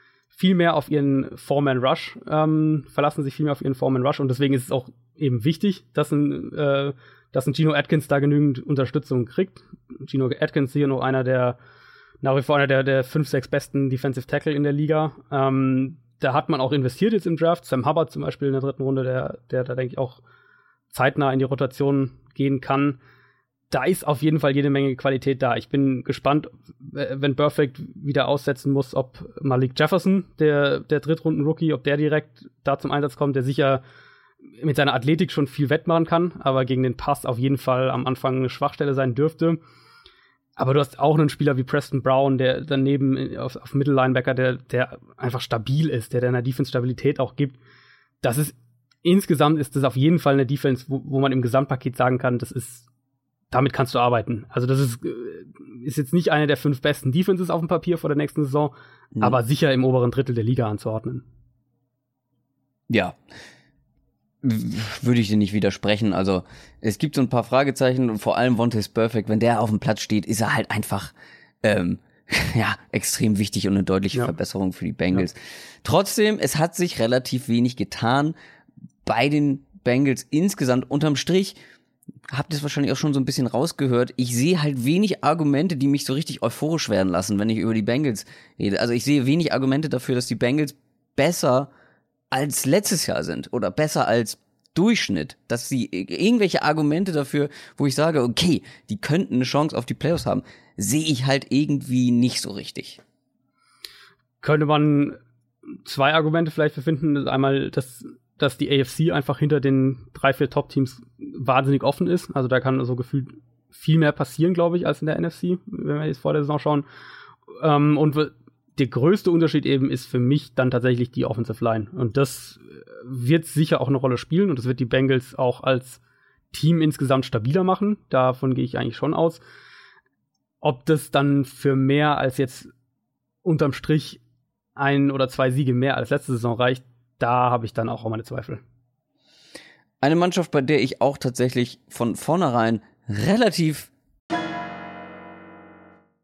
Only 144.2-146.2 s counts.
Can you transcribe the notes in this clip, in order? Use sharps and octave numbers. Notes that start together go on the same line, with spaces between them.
F#1 E3 D#4 F5 B5 G#6